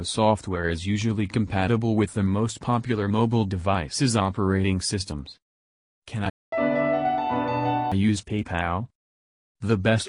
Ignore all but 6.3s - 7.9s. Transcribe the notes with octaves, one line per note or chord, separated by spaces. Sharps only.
E5
D3 B3 D4 D5
E5
F#5
F#5
A5
B2 B3 D4 B5
A5
F#5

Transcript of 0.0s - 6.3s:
software is usually compatible with the most popular mobile devices operating systems. Can I